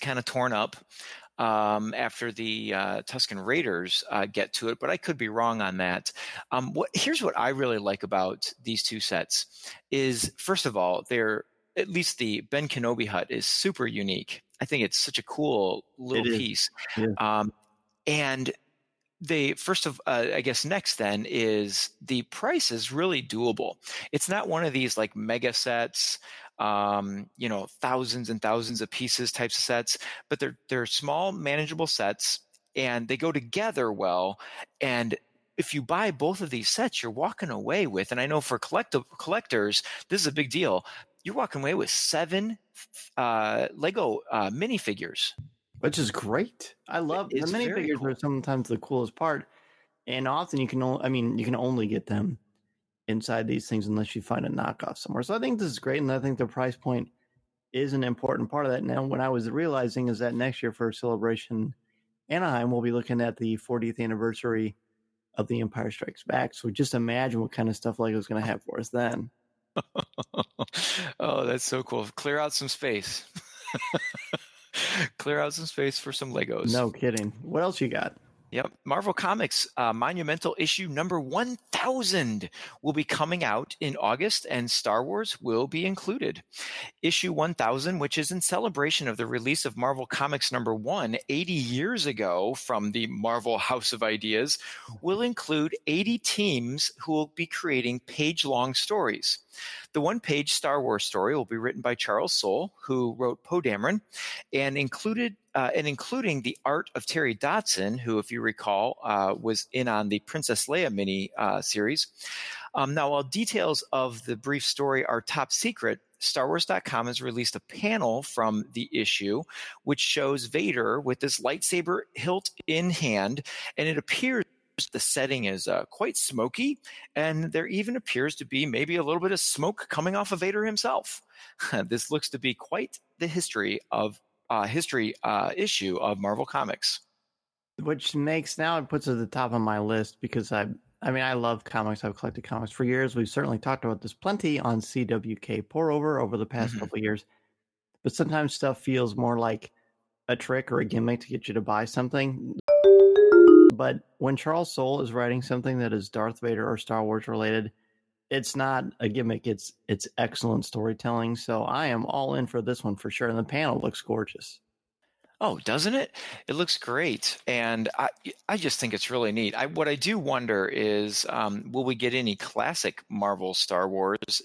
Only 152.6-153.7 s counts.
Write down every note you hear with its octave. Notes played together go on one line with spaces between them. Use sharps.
D5
G4
G4
G#4
F4
D#4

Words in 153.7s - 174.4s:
But when Charles Soule is writing something that is Darth Vader or Star Wars related, it's not a gimmick. It's it's excellent storytelling. So I am all in for this one for sure. And the panel looks gorgeous. Oh, doesn't it? It looks great, and I I just think it's really neat. I, what I do wonder is, um, will we get any classic Marvel Star Wars